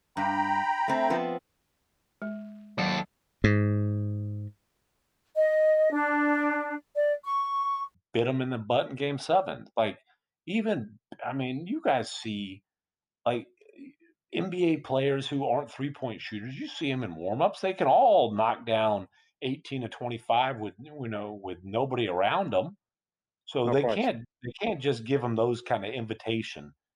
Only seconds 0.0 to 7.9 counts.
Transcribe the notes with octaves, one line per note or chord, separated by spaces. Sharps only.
G2 G5 A#5 B5
A3 C4
F3 B3 C4
G#3
D#2 F#3 A4 F#5
G#2
D#5
D4
D5
C#6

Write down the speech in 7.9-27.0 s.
bit him in the butt in Game Seven. Like even, I mean, you guys see like NBA players who aren't three point shooters, you see them in warmups. They can all knock down 18 to 25 with you know with nobody around them. So of they course. can't they can't just give them those kind of invitation